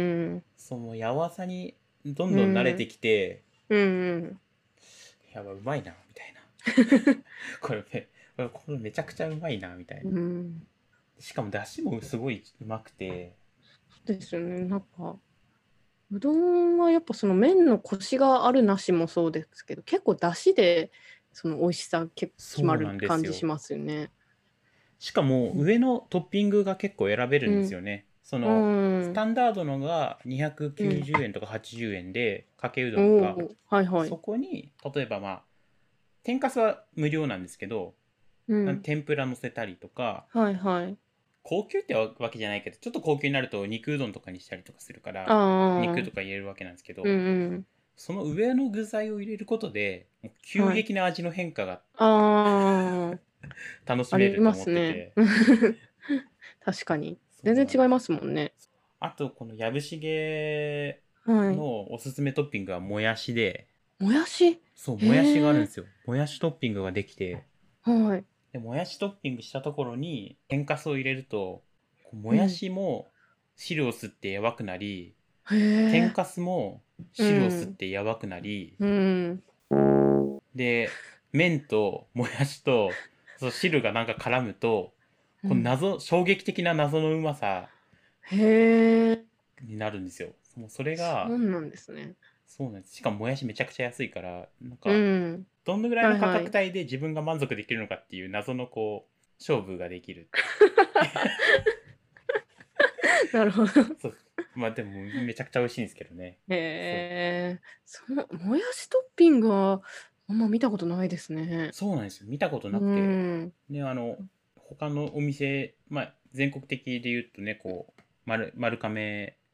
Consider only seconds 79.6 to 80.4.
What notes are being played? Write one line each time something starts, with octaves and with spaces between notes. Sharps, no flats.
C#2